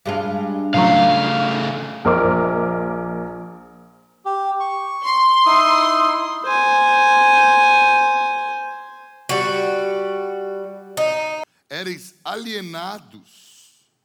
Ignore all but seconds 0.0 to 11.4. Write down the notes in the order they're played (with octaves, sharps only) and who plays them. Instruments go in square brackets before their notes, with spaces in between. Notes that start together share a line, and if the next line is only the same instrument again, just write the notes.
[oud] G2 G#3 F4
[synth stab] A2 F3 F#3 [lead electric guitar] C#3 A3 [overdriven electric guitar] F5
[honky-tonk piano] A#1 A#4 C5 D#5 D6
[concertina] G4
C#6
[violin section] C6
[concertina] D#4 E4 D#6
[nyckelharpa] C5 G#5
[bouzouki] G3 F#4
D#4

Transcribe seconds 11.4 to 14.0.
éreis alienados,